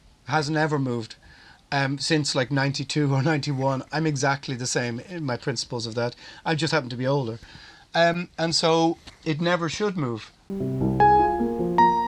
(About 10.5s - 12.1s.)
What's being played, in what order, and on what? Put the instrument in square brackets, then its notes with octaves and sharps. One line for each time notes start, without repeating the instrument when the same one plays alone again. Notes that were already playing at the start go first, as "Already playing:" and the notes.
Already playing: [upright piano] G3
C3
C2
[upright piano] G#4 [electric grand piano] G#5
[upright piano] F4
A#3
F3
[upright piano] A#3 [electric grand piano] A#5